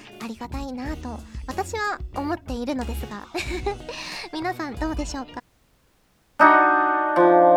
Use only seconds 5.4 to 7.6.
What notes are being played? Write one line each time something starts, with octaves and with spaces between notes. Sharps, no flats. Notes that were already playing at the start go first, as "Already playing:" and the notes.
D4 D#4 F#4
F3